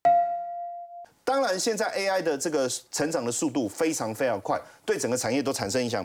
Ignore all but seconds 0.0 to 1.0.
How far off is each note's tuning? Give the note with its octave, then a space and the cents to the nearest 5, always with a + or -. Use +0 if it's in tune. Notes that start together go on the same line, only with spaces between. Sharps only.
F5 -10